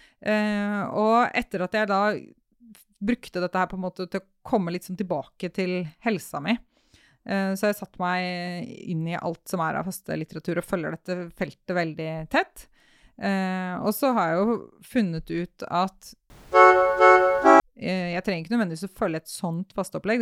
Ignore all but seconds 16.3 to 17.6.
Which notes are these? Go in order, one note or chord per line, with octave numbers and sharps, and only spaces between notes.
F#4 A4 C#5
F#4 A4 C#5
C#4 E4 G4